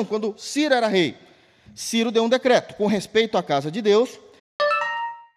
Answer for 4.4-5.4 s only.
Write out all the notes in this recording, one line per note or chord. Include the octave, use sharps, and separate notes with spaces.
D5
E6
A#5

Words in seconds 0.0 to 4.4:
quando Ciro era rei? Ciro deu um decreto com respeito à casa de Deus,